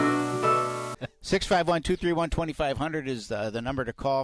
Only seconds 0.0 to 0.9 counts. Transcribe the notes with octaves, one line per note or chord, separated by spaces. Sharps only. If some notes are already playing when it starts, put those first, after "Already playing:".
Already playing: B2 F#3 A3 D4 F#4
B2 A3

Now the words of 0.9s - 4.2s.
Six five one two three one twenty five hundred is the the number to call